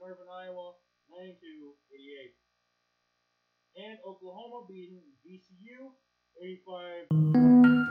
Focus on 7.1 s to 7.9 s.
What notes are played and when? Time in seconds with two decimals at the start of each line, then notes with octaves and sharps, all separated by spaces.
7.11 D#3
7.35 B3
7.64 F6